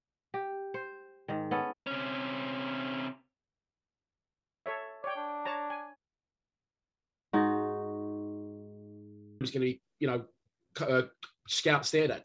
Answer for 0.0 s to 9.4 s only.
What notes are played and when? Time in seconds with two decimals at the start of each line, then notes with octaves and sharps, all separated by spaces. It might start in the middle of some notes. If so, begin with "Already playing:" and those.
0.34 G4
0.74 C5
1.28 G#2 D#3
1.51 B3 C#4 A4
1.87 C3 C#4
4.66 A4 C#5 E5
5.04 C#5 D5 G5
5.17 D4
5.45 C#5 A5 A#5
5.70 G#5
7.33 G#2 D#4 F#4